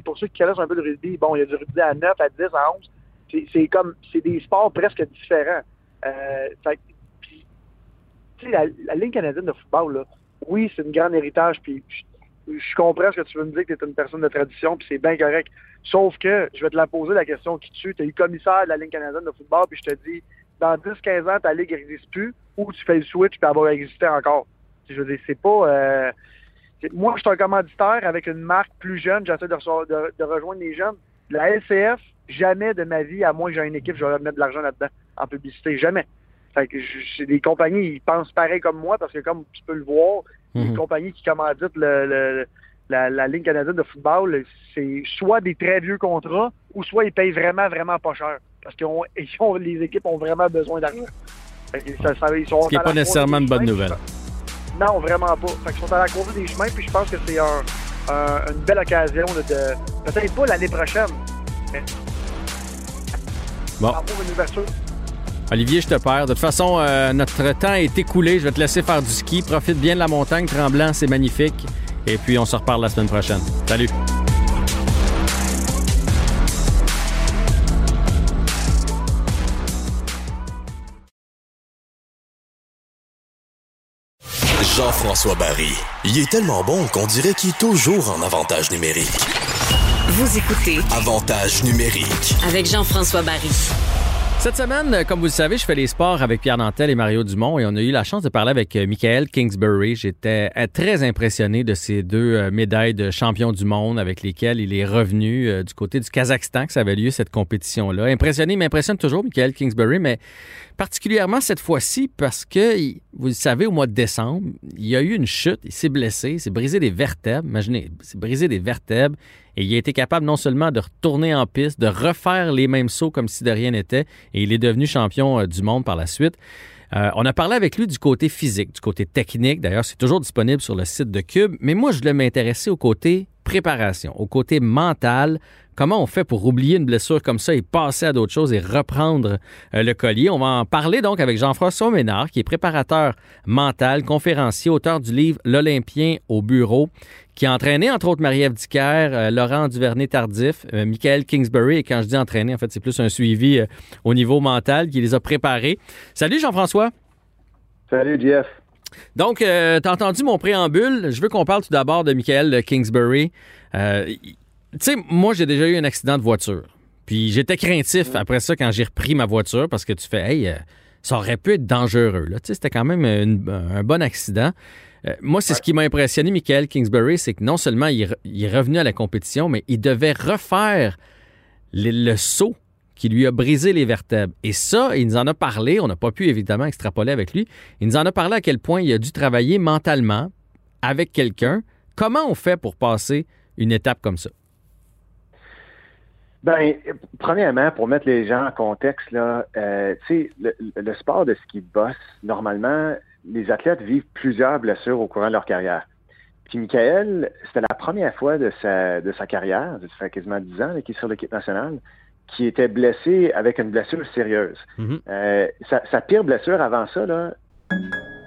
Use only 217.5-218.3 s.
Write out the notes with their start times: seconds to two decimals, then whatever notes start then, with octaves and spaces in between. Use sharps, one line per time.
217.70 G#2 F#3 C#4 F#4 G#6
217.92 G#6